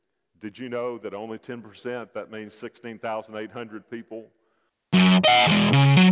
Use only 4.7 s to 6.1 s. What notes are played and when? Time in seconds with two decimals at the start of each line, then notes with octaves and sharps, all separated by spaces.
4.94 F#2
5.25 D#5 F#5
5.47 E2 G#3
5.73 C#3
5.96 F#3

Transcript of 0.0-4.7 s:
Did you know that only 10%, that means 16,800 people,